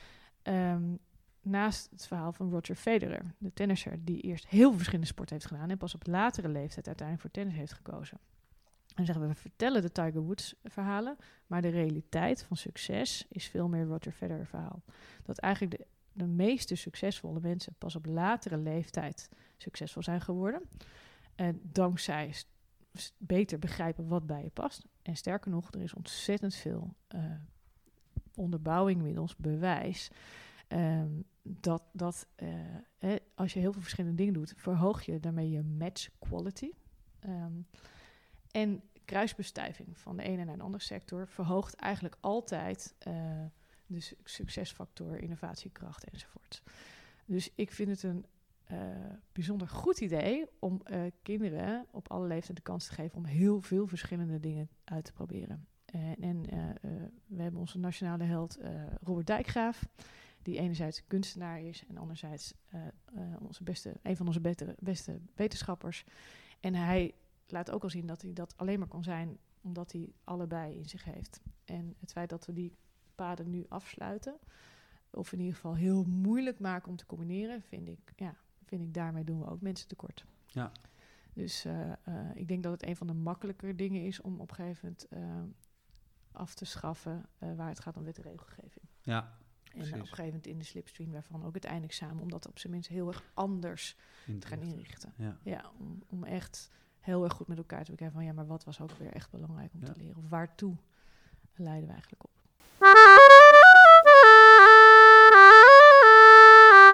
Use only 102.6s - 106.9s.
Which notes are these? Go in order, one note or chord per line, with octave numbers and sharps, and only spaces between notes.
G4
A4
G4
C#5
C#5
D5
D5
F#5
F#5
E5
D5
C#5
A4
G4
A4
A4
G4
A4
B4
C#5
D5
C#5
A4
G4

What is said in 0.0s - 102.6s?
Um, naast het verhaal van Roger Federer, de tennisser die eerst heel verschillende sporten heeft gedaan en pas op latere leeftijd uiteindelijk voor tennis heeft gekozen. En zeggen we, we vertellen de Tiger Woods verhalen, maar de realiteit van succes is veel meer Roger Federer verhaal. Dat eigenlijk de, de meeste succesvolle mensen pas op latere leeftijd succesvol zijn geworden. En dankzij beter begrijpen wat bij je past. En sterker nog, er is ontzettend veel uh, onderbouwing inmiddels, bewijs Um, dat, dat uh, als je heel veel verschillende dingen doet, verhoog je daarmee je match quality. Um, en kruisbestuiving van de ene naar de andere sector verhoogt eigenlijk altijd uh, de succesfactor, innovatiekracht enzovoort. Dus ik vind het een uh, bijzonder goed idee om uh, kinderen op alle leeftijden de kans te geven om heel veel verschillende dingen uit te proberen. En, en we hebben onze nationale held Robert Dijkgraaf die enerzijds kunstenaar is en anderzijds onze beste, een van onze beste, beste wetenschappers. En hij laat ook al zien dat hij dat alleen maar kan zijn omdat hij allebei in zich heeft. En het feit dat we die paden nu afsluiten, of in ieder geval heel moeilijk maken om te combineren, vind ik, ja, vind ik daarmee doen we ook mensen tekort. Ja. Dus uh, ik denk dat het een van de makkelijker dingen is om op een gegeven moment af te schaffen waar het gaat om wet en regelgeving. Ja, En op een gegeven moment in de slipstream waarvan ook het eindexamen, om dat op zijn minst heel erg anders te gaan inrichten. Ja, ja om, om echt heel erg goed met elkaar te bekijken van ja, maar wat was ook weer echt belangrijk om te leren? Of waartoe leiden we eigenlijk op?